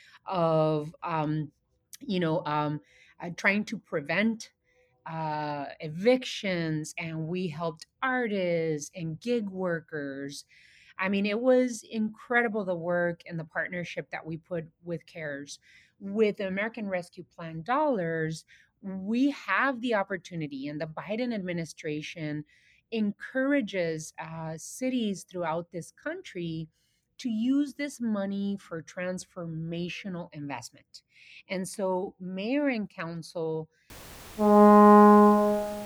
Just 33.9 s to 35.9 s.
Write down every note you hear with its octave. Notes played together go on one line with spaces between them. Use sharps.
G#3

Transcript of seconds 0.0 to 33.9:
of um, you know um, uh, trying to prevent uh, evictions, and we helped artists and gig workers. I mean, it was incredible the work and the partnership that we put with CARES. With the American Rescue Plan dollars, we have the opportunity, and the Biden administration encourages uh, cities throughout this country to use this money for transformational investment. And so, mayor and council,